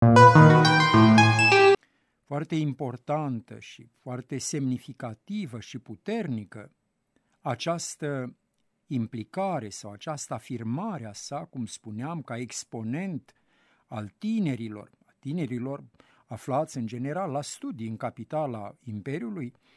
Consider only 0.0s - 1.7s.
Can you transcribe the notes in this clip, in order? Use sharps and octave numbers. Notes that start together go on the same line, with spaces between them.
A#2
B4
D#3
F#4
G5
C6
A2
G#5
E7
G4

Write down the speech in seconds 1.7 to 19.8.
foarte importantă și foarte semnificativă și puternică această implicare sau această afirmare a sa, cum spuneam, ca exponent al tinerilor, a tinerilor aflați în general la studii în capitala Imperiului,